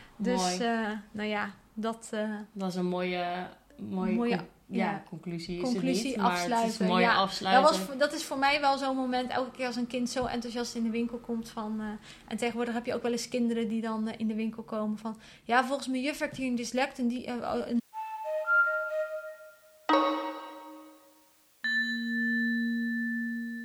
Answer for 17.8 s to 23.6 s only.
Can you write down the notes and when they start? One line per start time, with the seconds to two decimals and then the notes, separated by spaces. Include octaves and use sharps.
17.94 A5
18.24 D#5
18.46 F6
18.65 D#5
18.88 D#5
19.89 D#4 C#5
21.64 A#3 A6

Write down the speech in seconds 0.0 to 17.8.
Dus, eh, nou ja, dat... dat is een mooie, mooie, mooie- ja, conclusie is maar het is afsluiten, een mooie ja. afsluiten. Dat, was, dat is voor mij wel zo'n moment, elke keer als een kind zo enthousiast in de winkel komt van... eh, en tegenwoordig heb je ook wel eens kinderen die dan eh, in de winkel komen van... Ja, volgens mijn juf heeft hier een dyslect, en die, eh, een